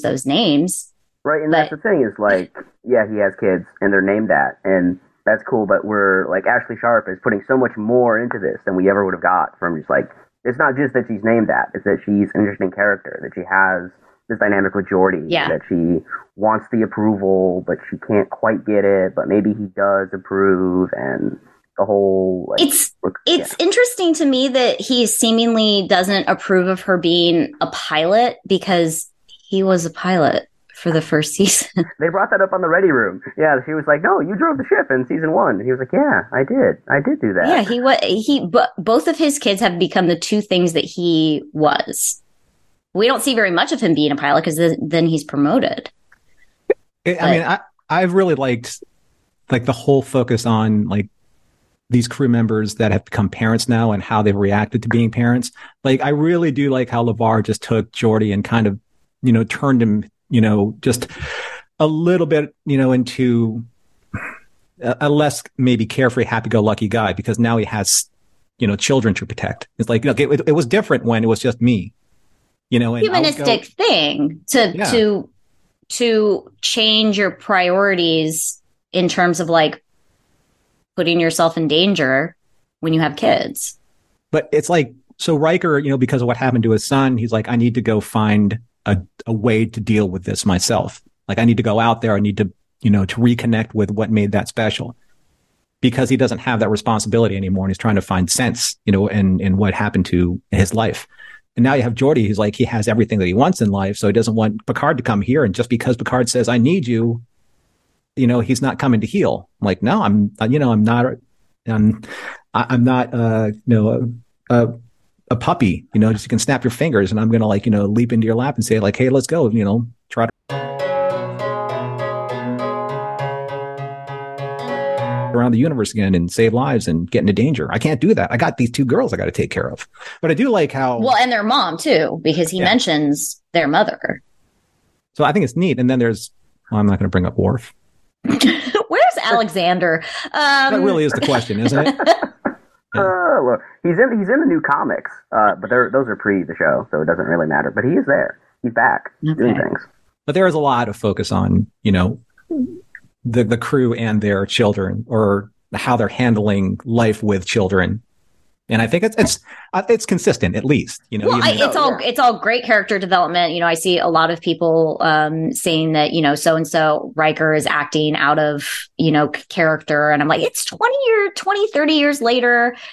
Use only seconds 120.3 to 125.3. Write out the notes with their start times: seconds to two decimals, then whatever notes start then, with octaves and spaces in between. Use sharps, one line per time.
120.50 C#3 B3
120.79 F#3 C#4
121.10 B2 F#4
121.39 G#3 C#4
121.69 B2 E4
121.98 G#3 C#4
122.29 B2 B3
122.59 G#3 C#4
122.89 C#3
123.19 C#3
123.48 C#3
123.78 C#3
124.07 C#3
124.38 C#3
124.59 B3
124.68 F#3 C#4
124.98 B2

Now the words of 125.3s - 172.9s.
around the universe again and save lives and get into danger. I can't do that. I got these two girls I got to take care of. But I do like how, Well, and their mom too, because he Yeah. mentions their mother. so I think it's neat. And then there's, well, I'm not going to bring up Worf. Where's Alexander? Um, That really is the question, isn't it? Oh, look, he's in he's in the new comics, uh, but they're, those are pre the show, so it doesn't really matter. But he is there. He's back doing things. but there is a lot of focus on, you know, the, the crew and their children or how they're handling life with children and I think it's it's uh, it's consistent at least. You know, well, I, it's all it's all great character development. You know, I see a lot of people um, saying that you know so and so Riker is acting out of you know character, and I'm like, it's 20 year 20, 30 years later.